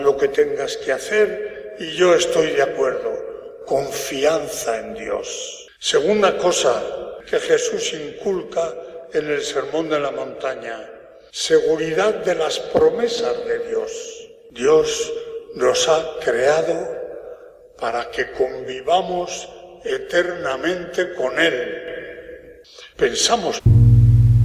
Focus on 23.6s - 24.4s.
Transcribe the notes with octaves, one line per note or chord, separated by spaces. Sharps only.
G#1 G2 A#2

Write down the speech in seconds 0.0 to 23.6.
lo que tengas que hacer y yo estoy de acuerdo. Confianza en Dios. Segunda cosa que Jesús inculca en el Sermón de la Montaña, seguridad de las promesas de Dios. Dios nos ha creado para que convivamos eternamente con Él. Pensamos